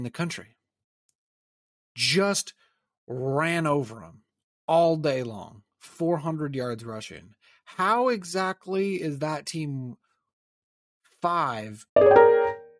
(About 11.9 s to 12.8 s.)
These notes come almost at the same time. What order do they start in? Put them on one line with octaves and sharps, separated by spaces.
D5 G#4 C#5 G5 A#4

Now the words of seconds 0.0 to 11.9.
the country. Just ran over them all day long. 400 yards rushing. How exactly is that team five